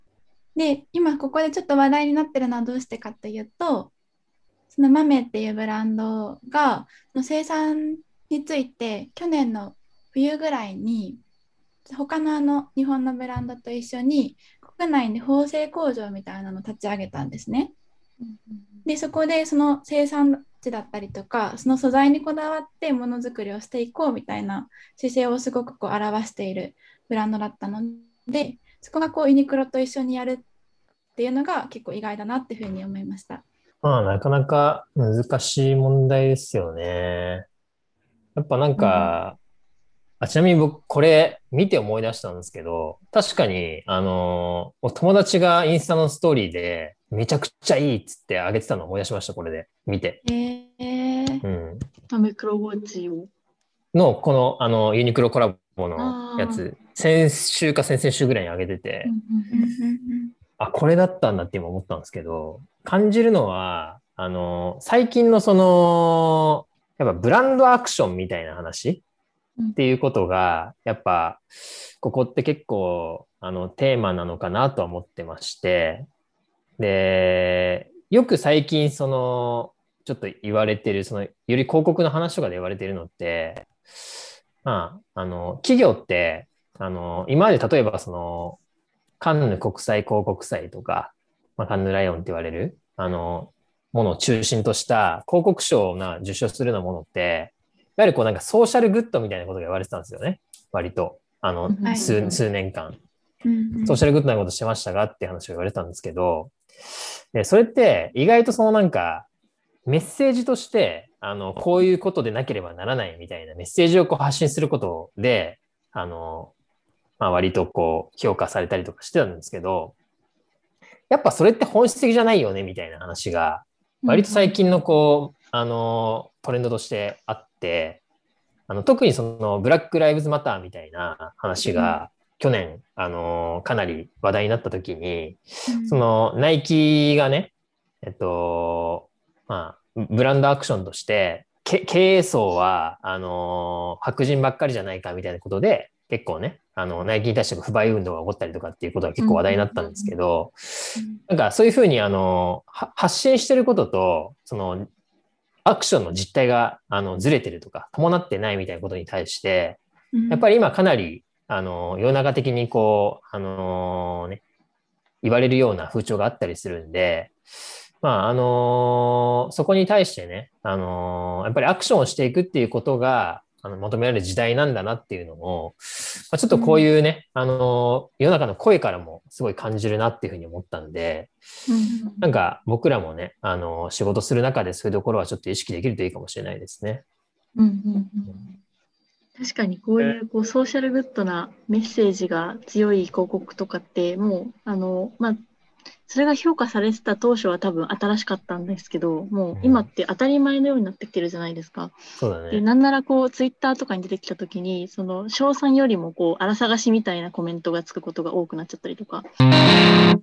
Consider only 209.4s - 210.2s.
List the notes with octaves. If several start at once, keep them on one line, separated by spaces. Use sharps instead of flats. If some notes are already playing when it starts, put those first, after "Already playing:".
Already playing: C3
D#4
F3 G#3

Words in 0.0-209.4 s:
で、今ここでちょっと話題になってるのはどうしてかというと、その豆っていうブランドが、その生産について去年の冬ぐらいに、他のあの日本のブランドと一緒に国内で縫製工場みたいなのを立ち上げたんですね。で、そこでその生産地だったりとか、その素材にこだわってものづくりをしていこうみたいな姿勢をすごくこう表しているブランドだったので、そこがこうユニクロと一緒にやるっていうのが結構意外だなっていうふうに思いました。まあ、なかなか難しい問題ですよね。やっぱなんか、あ、ちなみに僕、これ見て思い出したんですけど、確かに、あのー友達がインスタのストーリーで、めちゃくちゃいいっつってあげてたのを思い出しました、これで。見て。へえうん。マメクロウォッチを。の、この、あの、ユニクロコラボのやつ、先週か先々週ぐらいに上げてて、あ、これだったんだって今思ったんですけど、感じるのは、あの、最近のその、やっぱブランドアクションみたいな話うんっていうことが、やっぱ、ここって結構、あの、テーマなのかなとは思ってまして、で、よく最近その、ちょっと言われてる、その、より広告の話とかで言われてるのって、まあ、あの、企業って、あの、今まで例えばその、カンヌ国際広告祭とか、まあ、カンヌライオンって言われる、あの、ものを中心とした広告賞が受賞するようなものって、わゆるこうなんかソーシャルグッドみたいなことが言われてたんですよね。割と。あのは、い数、数年間。うんソーシャルグッドなことしてましたがって話を言われたんですけど、でそれって意外とそのなんか、メッセージとして、あの、こういうことでなければならないみたいなメッセージをこう発信することで、あの、まあ割とこう評価されたりとかしてたんですけど、やっぱそれって本質的じゃないよねみたいな話が、割と最近のこう、あの、トレンドとしてあって、あの、特にその、ブラック・ライブズ・マターみたいな話が、去年、あの、かなり話題になった時に、その、ナイキがね、えっと、まあ、ブランドアクションとして、け経営層は、あの、白人ばっかりじゃないかみたいなことで、結構ね、あの、ナイキに対して不買運動が起こったりとかっていうことが結構話題になったんですけど、なんかそういうふうにあのは発信してることと、そのアクションの実態があのずれてるとか、伴ってないみたいなことに対して、やっぱり今かなりあの世の中的にこう、あのね、言われるような風潮があったりするんで、まあ、あのそこに対してね、あのやっぱりアクションをしていくっていうことが、あの求められる時代なんだなっていうのを、まあ、ちょっとこういうね、あの世の中の声からもすごい感じるなっていうふうに思ったんで、なんか僕らもね、あの仕事する中でそういうところはちょっと意識できるといいかもしれないですね。うんうんうん確かにこういうこうソーシャルグッドなメッセージが強い広告とかってもうあのまあそれが評価されてた当初は多分新しかったんですけどもう今って当たり前のようになってきてるじゃないですか。そうだね。でなんならこうツイッターとかに出てきた時にその賞賛よりもこう荒探しみたいなコメントがつくことが多くなっちゃったりとか